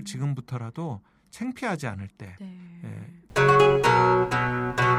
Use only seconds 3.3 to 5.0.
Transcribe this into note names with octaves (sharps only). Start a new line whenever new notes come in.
C#3 F#3 D#4
F#4
G#4
B2 F#3 A#4
B2 F#3
B2 F#3 F#4